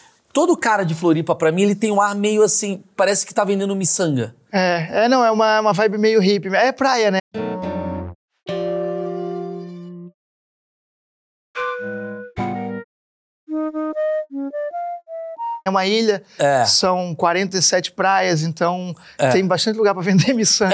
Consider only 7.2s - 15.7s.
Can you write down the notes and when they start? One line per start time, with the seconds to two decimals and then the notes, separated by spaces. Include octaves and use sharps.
7.34 B2 D#3 F#3 A3
7.62 F2 G3 D4 D#4
8.49 F3 F4 G4 D5
11.56 B4 C6 D6
11.80 A2 G3 G#3
12.38 A2 C#3 G3 B3 F4 F#5
12.54 A#4
13.49 D#4
13.73 D#4
13.94 D#5
14.31 C#4
14.52 D5
14.72 F5
15.08 E5
15.38 A#5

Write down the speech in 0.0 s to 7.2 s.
Todo cara de Floripa, pra mim, ele tem um ar meio assim, parece que tá vendendo miçanga. É, é não, é uma, uma vibe meio hippie. É praia, né?